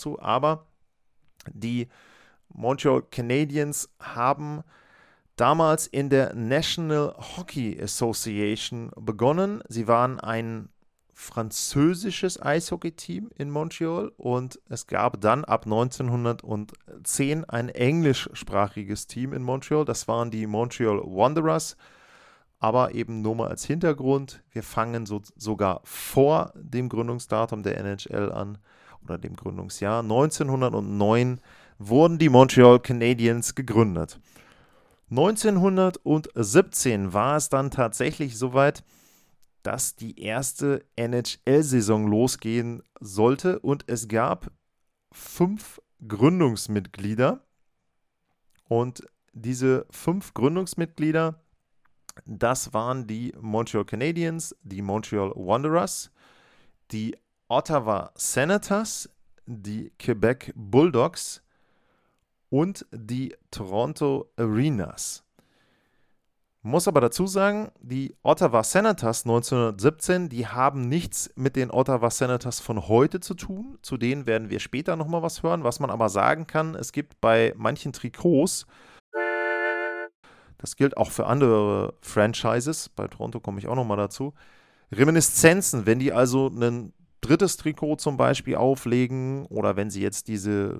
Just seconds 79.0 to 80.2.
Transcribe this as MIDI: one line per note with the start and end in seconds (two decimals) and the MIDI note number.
79.13 80.04 65
79.13 80.04 69
79.13 80.04 74
79.13 80.04 90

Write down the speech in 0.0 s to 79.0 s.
zu, aber die Montreal Canadiens haben damals in der National Hockey Association begonnen. Sie waren ein französisches Eishockey-Team in Montreal und es gab dann ab 1910 ein englischsprachiges Team in Montreal. Das waren die Montreal Wanderers aber eben nur mal als Hintergrund, wir fangen so, sogar vor dem Gründungsdatum der NHL an oder dem Gründungsjahr. 1909 wurden die Montreal Canadiens gegründet. 1917 war es dann tatsächlich soweit, dass die erste NHL-Saison losgehen sollte und es gab fünf Gründungsmitglieder und diese fünf Gründungsmitglieder das waren die Montreal Canadiens, die Montreal Wanderers, die Ottawa Senators, die Quebec Bulldogs und die Toronto Arenas. Muss aber dazu sagen, die Ottawa Senators 1917, die haben nichts mit den Ottawa Senators von heute zu tun. Zu denen werden wir später nochmal was hören. Was man aber sagen kann, es gibt bei manchen Trikots